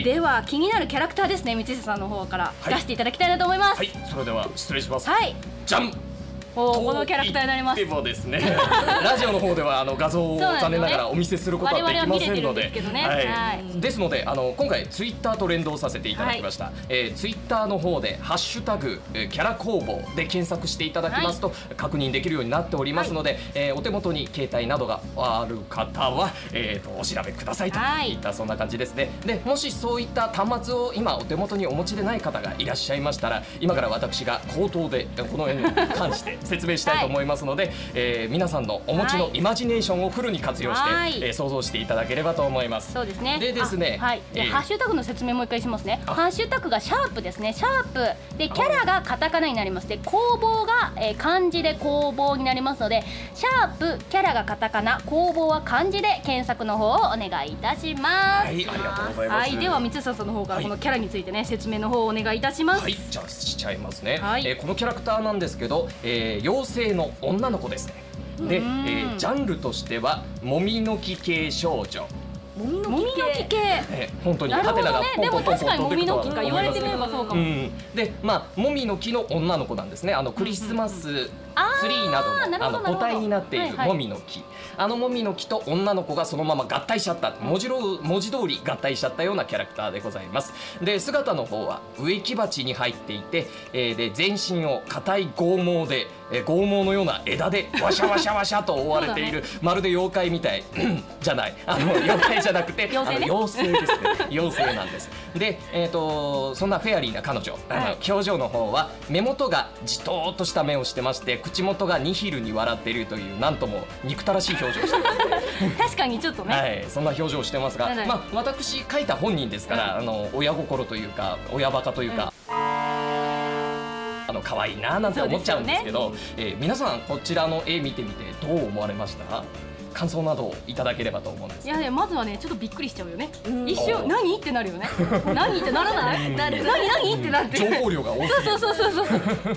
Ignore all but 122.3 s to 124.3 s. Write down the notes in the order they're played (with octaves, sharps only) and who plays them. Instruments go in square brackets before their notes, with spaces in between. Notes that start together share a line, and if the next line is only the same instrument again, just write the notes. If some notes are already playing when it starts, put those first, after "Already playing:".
[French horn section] D3 [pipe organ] A#3 [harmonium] A4 [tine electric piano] A#5 B5 D#6